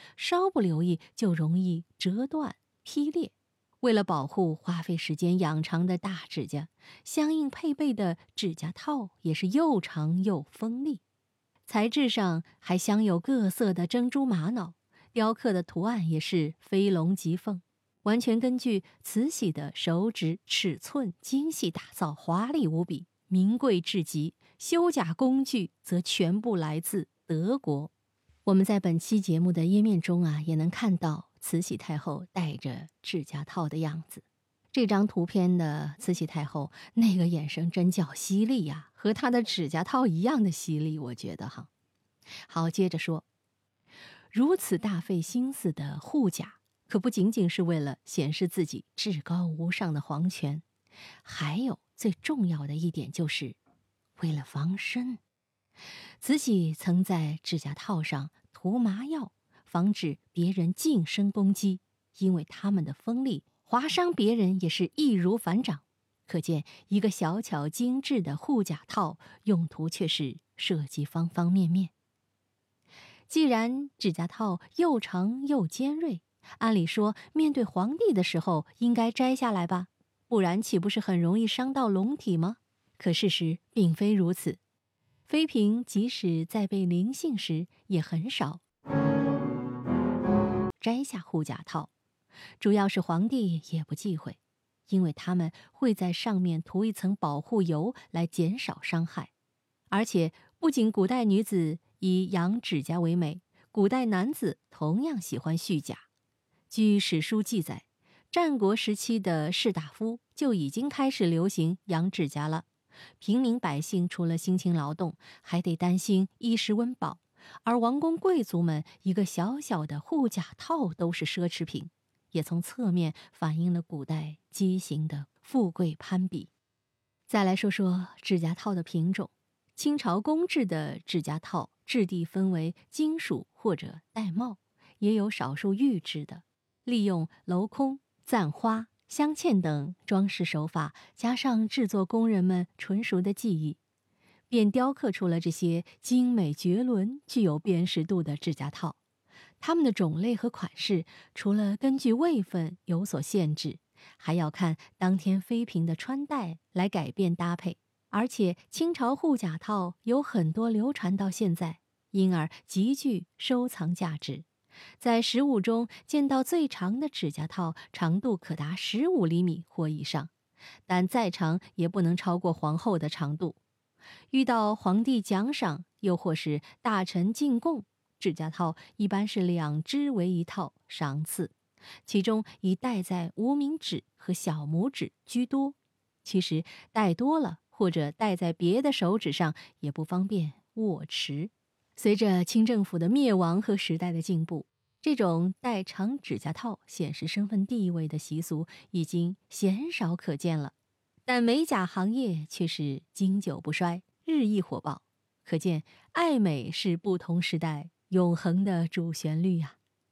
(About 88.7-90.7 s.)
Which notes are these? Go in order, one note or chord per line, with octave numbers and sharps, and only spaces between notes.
A1 G#2 D3 D#3 C#4
B2
E2 B2 F3 G3 G#3
G#1 C#2 A2 F#3 G#3